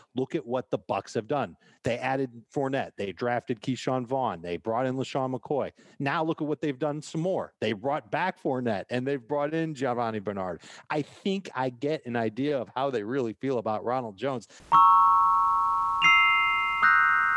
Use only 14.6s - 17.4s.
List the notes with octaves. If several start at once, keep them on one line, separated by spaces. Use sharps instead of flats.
A#5 C#6 E6
E6 C7 D#7 F7
D#6 E6 F#6 G6 A#6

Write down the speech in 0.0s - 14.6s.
look at what the Bucks have done. They added Fournette, they drafted Ke'Shawn Vaughn, they brought in LeSean McCoy. Now look at what they've done some more. They brought back Fournette and they've brought in Giovani Bernard. I think I get an idea of how they really feel about Ronald Jones.